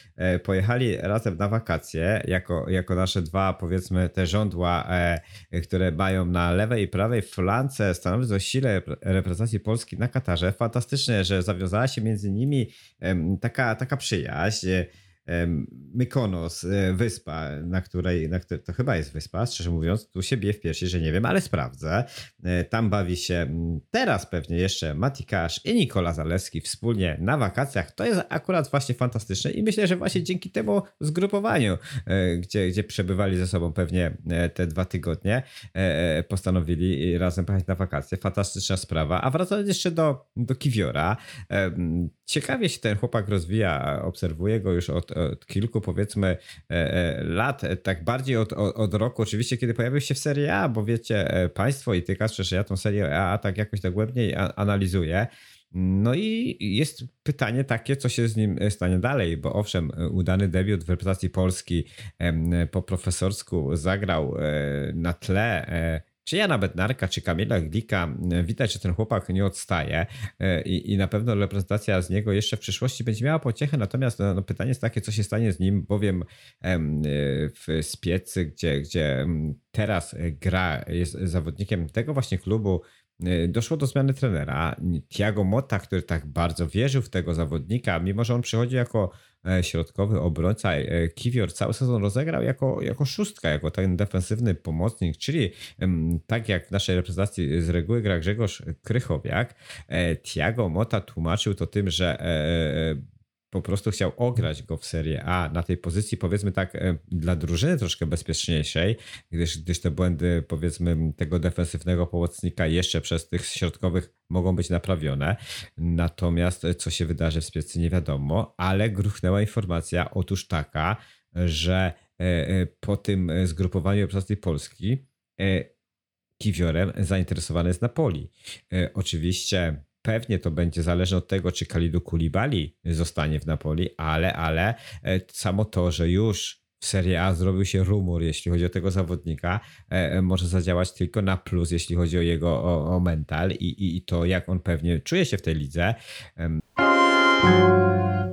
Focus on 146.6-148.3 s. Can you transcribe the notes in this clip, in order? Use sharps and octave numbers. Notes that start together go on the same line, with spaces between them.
C4 C#4 F4 G4 G#4 D#5 C6
G2 F3 F#3 F#4 F#5 G#6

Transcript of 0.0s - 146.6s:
E, Pojechali razem na wakacje, jako, jako nasze dwa, powiedzmy, te żądła, e, które mają na lewej i prawej flance stanowić o sile repre- reprezentacji Polski na Katarze. Fantastyczne, że zawiązała się między nimi taka, taka przyjaźń. Mykonos, e, wyspa, na której, na której, to chyba jest wyspa, szczerze mówiąc, tu się bije w piersi, że nie wiem, ale sprawdzę. E, Tam bawi się teraz pewnie jeszcze Matikasz i Nikola Zalewski wspólnie na wakacjach. To jest akurat właśnie fantastyczne i myślę, że właśnie dzięki temu zgrupowaniu, e, gdzie, gdzie przebywali ze sobą pewnie te dwa tygodnie, postanowili razem pojechać na wakacje. Fantastyczna sprawa. A wracając jeszcze do, do Kiwiora, ciekawie się ten chłopak rozwija, obserwuję go już od, od kilku powiedzmy e, e, lat, tak bardziej od, od, od roku, oczywiście kiedy pojawił się w Serie A, bo wiecie, e, państwo i ty Kasprze, że ja tą Serię A tak jakoś dogłębniej a- analizuję. No i jest pytanie takie, co się z nim stanie dalej, bo owszem, udany debiut w reprezentacji Polski po profesorsku zagrał na tle czy Jana Bednarka, czy Kamila Glika. Widać, że ten chłopak nie odstaje e, i, i na pewno reprezentacja z niego jeszcze w przyszłości będzie miała pociechę, natomiast no, no, pytanie jest takie, co się stanie z nim, bowiem em, e, w Spiecy, gdzie, gdzie em, teraz e, gra, jest zawodnikiem tego właśnie klubu, e, doszło do zmiany trenera. Thiago Motta, który tak bardzo wierzył w tego zawodnika, mimo że on przychodzi jako e, środkowy obrońca, e, Kiwior cały sezon rozegrał jako, jako szóstka, jako ten defensywny pomocnik, czyli tak jak w naszej reprezentacji z reguły gra Grzegorz Krychowiak, e, Thiago Motta tłumaczył to tym, że e, po prostu chciał ograć go w Serie A na tej pozycji, powiedzmy tak, e, dla drużyny troszkę bezpieczniejszej, gdyż, gdyż te błędy, powiedzmy, tego defensywnego pomocnika jeszcze przez tych środkowych mogą być naprawione. Natomiast e, co się wydarzy w Spiecy nie wiadomo, ale gruchnęła informacja otóż taka, że e, po tym zgrupowaniu reprezentacji Polski Kiwiorem zainteresowany jest Napoli. Oczywiście pewnie to będzie zależne od tego, czy Kalidu Kulibali zostanie w Napoli, ale, ale e, samo to, że już w Serie A zrobił się rumor, jeśli chodzi o tego zawodnika, e, może zadziałać tylko na plus, jeśli chodzi o jego o, o mental i, i, i to, jak on pewnie czuje się w tej lidze.